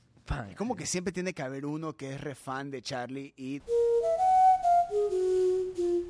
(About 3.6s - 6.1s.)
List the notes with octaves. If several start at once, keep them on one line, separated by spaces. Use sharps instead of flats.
A#4
E5
F#5
F5
G#4
F#4
F4